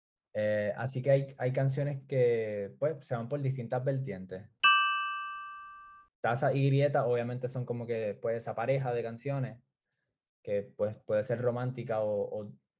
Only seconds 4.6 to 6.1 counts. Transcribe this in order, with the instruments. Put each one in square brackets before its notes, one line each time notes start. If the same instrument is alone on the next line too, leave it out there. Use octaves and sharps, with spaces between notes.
[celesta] D6 G6 E7 F#7